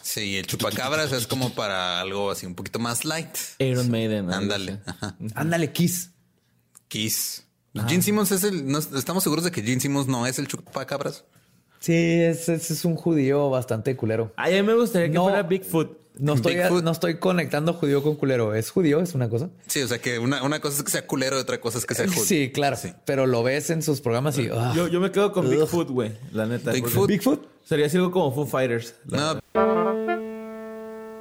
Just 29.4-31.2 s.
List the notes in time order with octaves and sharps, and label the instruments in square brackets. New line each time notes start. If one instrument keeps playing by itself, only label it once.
[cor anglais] G3 [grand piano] A3
[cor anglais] G3
F3
G3
F4